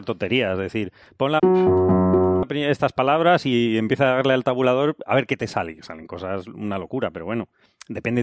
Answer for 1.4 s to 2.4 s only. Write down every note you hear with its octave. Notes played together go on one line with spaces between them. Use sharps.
F#3
F#2
F#2
F#3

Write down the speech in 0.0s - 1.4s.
tonterías. Es decir, pon